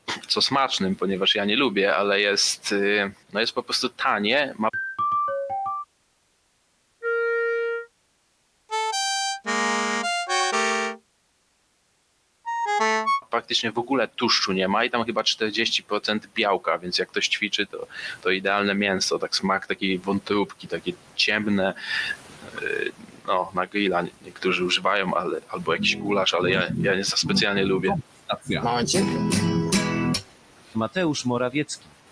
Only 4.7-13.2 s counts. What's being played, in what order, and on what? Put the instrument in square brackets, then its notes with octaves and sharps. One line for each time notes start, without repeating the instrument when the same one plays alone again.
[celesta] G6
D6
D6
C#5
G5
D6
[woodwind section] A#4
[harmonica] A4
G5
G#3 A#3
F5
F#4 C#5 G5
A3 G4 A#4
A#5
G#4
A3
C#6